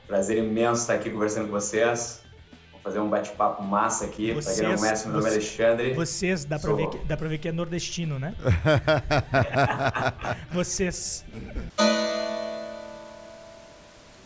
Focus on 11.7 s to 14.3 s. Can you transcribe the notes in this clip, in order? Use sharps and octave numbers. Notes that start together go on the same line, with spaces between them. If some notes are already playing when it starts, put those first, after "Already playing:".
A3 D4 E4 B4 D#5